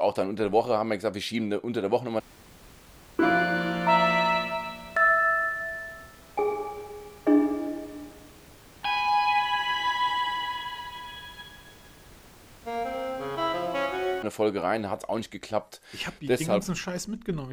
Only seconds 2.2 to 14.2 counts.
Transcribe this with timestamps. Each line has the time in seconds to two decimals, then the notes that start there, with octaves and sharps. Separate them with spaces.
3.19 F3 A#3 E4 F4 D5 F#6
3.87 E5 A#5
4.96 E5 E6 A6
6.37 G#4 G#5
7.27 D4 E4 G#4 D#5
8.85 G#5 B5
12.66 A#3
12.85 C4
13.19 C#3
13.37 E4
13.54 F3
13.74 C#4
13.91 F#4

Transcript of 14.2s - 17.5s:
eine Folge rein, hat's auch nicht geklappt. ich habe den ganzen Scheiß mitgenommen.